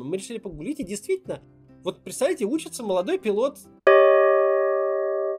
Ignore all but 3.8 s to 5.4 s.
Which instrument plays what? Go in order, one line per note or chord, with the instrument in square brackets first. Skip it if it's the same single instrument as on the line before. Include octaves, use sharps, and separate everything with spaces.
[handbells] G4 C#5 D#5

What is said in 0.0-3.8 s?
Мы решили погулить, и действительно, вот представляете, учится молодой пилот